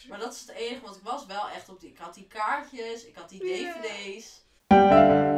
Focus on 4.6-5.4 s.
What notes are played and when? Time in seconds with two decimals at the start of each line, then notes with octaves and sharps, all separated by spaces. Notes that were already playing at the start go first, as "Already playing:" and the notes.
4.71 G3 G5
4.90 D3 E5
4.97 F5
5.10 D3